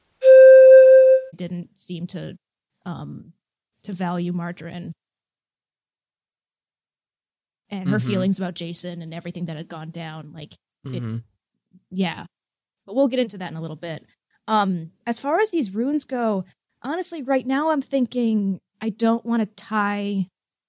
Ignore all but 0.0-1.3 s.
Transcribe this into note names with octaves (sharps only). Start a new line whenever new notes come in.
C5